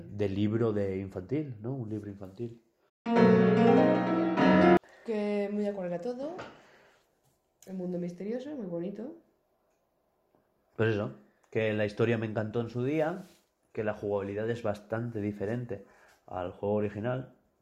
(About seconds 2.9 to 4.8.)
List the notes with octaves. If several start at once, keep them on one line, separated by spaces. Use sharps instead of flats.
A#3
B2 F#3 A3
G#3
A#3
C4
D#4
D#4
E4
F2 D3 F#3 D#4
F4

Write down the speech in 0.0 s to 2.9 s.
de libro de infantil, ¿no? Un libro infantil.